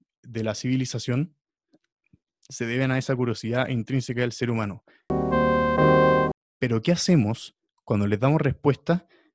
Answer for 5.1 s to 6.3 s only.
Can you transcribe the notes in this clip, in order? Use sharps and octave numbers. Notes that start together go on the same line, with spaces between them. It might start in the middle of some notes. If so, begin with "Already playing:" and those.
Already playing: D#2 D#3 G3 C4 F#4
D#2 C5
D#3 G3 C4 F#4 C5